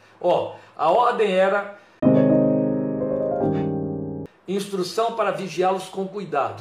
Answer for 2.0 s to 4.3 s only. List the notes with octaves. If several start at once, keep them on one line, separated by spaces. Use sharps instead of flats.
C3 D#3 G#3 C4 D#5
C#5
D#4 D#5
C5
C#5
D#5
F5
G2 D#3 G#3 C#4 G4 G5